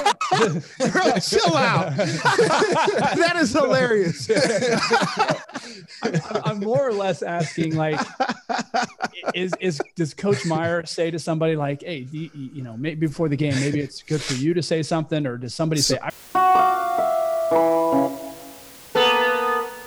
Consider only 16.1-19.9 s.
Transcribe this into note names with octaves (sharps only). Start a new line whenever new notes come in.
F#4
F5 D6
E5
E3 B5
C#3
A#3 B3 A4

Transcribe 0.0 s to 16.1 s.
Bro, chill out. that is hilarious. I'm, I'm more or less asking, like, is is does Coach Meyer say to somebody like, "Hey, you, you know, maybe before the game, maybe it's good for you to say something," or does somebody say, "I